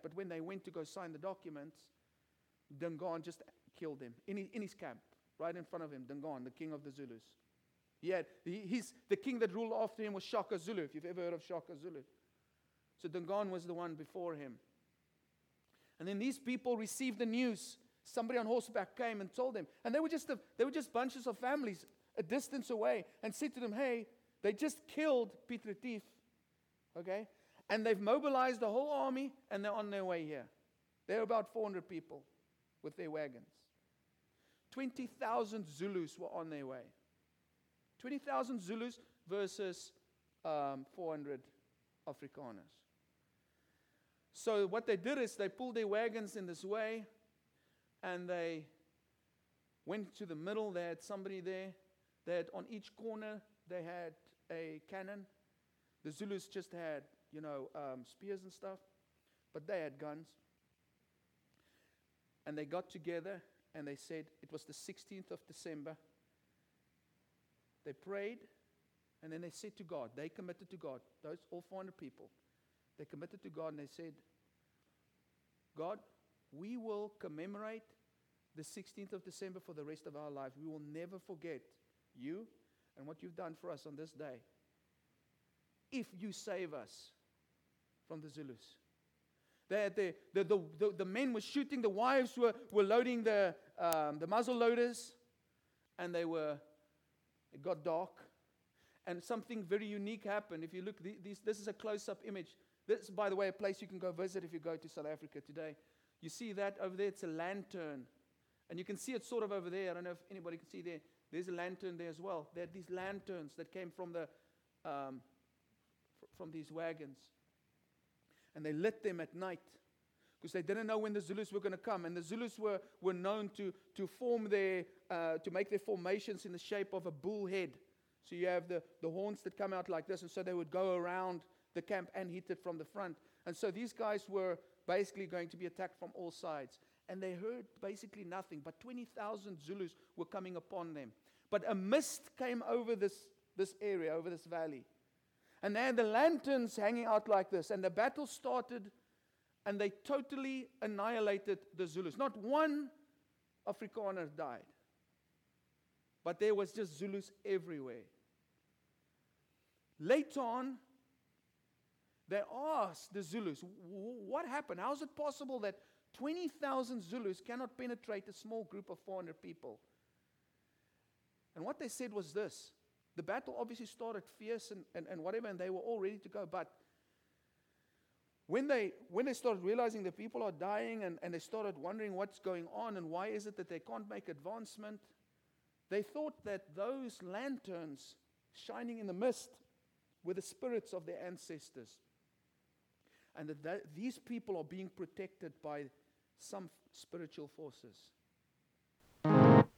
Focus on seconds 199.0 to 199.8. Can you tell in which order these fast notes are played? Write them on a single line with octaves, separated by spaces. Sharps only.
D#3 G#3 C3 A2 A#3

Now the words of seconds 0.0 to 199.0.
But when they went to go sign the documents, Dingaan just killed him in his, in his camp, right in front of him, Dingaan, the king of the Zulus. He had, he, the king that ruled after him was Shaka Zulu, if you've ever heard of Shaka Zulu. So Dingaan was the one before him. And then these people received the news. Somebody on horseback came and told them. And they were just, a, they were just bunches of families a distance away and said to them, hey, they just killed Piet Retief. Okay? And they've mobilized the whole army and they're on their way here. They're about 400 people with their wagons. 20,000 Zulus were on their way. 20,000 Zulus versus um, 400 Afrikaners. So what they did is they pulled their wagons in this way and they went to the middle. They had somebody there. They had on each corner they had a cannon. The Zulus just had, you know, um, spears and stuff, but they had guns. And they got together and they said it was the 16th of December. They prayed and then they said to God, they committed to God, those all 400 people. They committed to God and they said, God, we will commemorate the 16th of December for the rest of our lives. We will never forget you and what you've done for us on this day. If you save us from the Zulus. The, the, the, the, the, men were shooting, the wives were, were loading the, um, the muzzle loaders, and they were, it got dark. And something very unique happened. If you look, these, this is a close up image. This, by the way, a place you can go visit if you go to South Africa today. You see that over there? It's a lantern. And you can see it sort of over there. I don't know if anybody can see there. There's a lantern there as well. There are these lanterns that came from, the, um, f- from these wagons. And they lit them at night because they didn't know when the Zulus were going to come. And the Zulus were, were known to, to form their, uh, to make their formations in the shape of a bull head. So you have the, the horns that come out like this, and so they would go around the camp and hit it from the front. And so these guys were basically going to be attacked from all sides. And they heard basically nothing, but 20,000 Zulus were coming upon them. But a mist came over this, this area, over this valley. And they had the lanterns hanging out like this. And the battle started, and they totally annihilated the Zulus. Not one Afrikaner died, but there was just Zulus everywhere. Later on, they asked the Zulus, What happened? How is it possible that 20,000 Zulus cannot penetrate a small group of 400 people? And what they said was this the battle obviously started fierce and, and, and whatever, and they were all ready to go. But when they, when they started realizing the people are dying and, and they started wondering what's going on and why is it that they can't make advancement, they thought that those lanterns shining in the mist were the spirits of their ancestors and that, that these people are being protected by some spiritual forces.